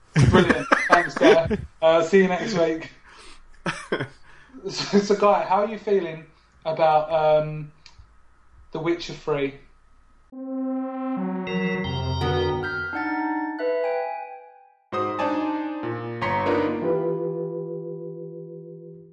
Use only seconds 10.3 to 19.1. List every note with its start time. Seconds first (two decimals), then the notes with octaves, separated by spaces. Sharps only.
10.32 C4
11.17 F#3
11.47 E3 F3 A#4
11.84 F2 C3 G5 A#5
12.21 D3 B3 F#4 A#4
12.63 F6 G6 B6
12.93 D4 D#4 F#5 A6
13.59 B4 E5 F#6
13.84 G5 G#5
14.92 G#2 F#4 C5 D#6
15.19 D4 D#4 C5 D5 G#5 A5
15.83 A#2
16.21 G1 C#5 A#5 C6 B6 C#7
16.46 A#3 B3 D4 D#4 F4 A#4
16.82 E3 F4 G4 B4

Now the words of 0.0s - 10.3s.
Brilliant. Thanks, Guy. Uh, see you next week. So, so, Guy, how are you feeling about um, The Witcher 3?